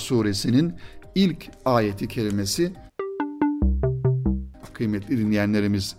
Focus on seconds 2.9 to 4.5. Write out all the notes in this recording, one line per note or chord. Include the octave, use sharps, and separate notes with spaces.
G4
D4
D4
C2
C3
C3
C2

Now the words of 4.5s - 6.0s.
kıymetli dinleyenlerimiz.